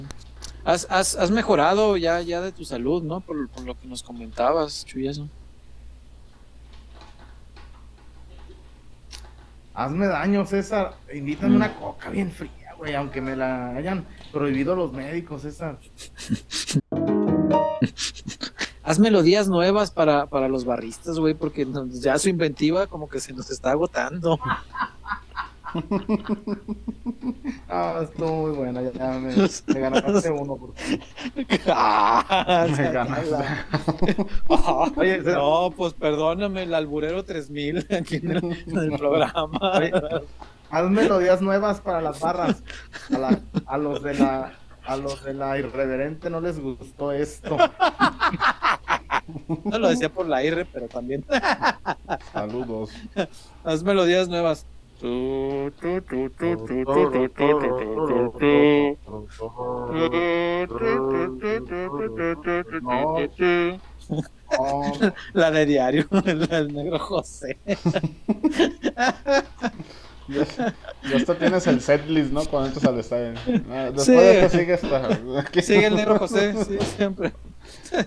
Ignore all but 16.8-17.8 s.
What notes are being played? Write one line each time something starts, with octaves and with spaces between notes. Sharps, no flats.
G1 E4
G#3 D#4 F#4
E2 G2 D#3 D#4
D5 D#5 A#5